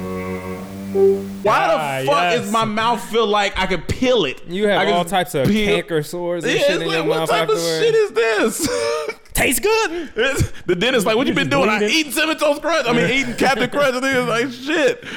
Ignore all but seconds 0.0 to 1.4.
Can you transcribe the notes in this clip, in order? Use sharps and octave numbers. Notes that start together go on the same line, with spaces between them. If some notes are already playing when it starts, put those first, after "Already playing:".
Already playing: F#2
G2
G4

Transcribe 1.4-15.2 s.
Why the fuck yes. is my mouth feel like I could peel it? You have I all types of peel- canker sores and Yeah, shit it's in like, your what mouth type of shit is this? Tastes good. It's- the dentist like, what you been doing? I bleeding. eating cinnamon toast crunch. I mean, eating Captain Crunch. And niggas like, shit.